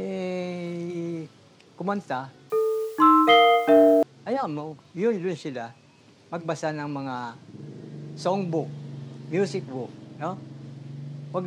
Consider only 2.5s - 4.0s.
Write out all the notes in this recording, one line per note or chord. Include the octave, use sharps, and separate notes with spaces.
A4
D#4 C6 E6
A#4 F5 D#6 C7 G7
D4 A#4 E5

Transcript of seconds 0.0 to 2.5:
eh kumanta,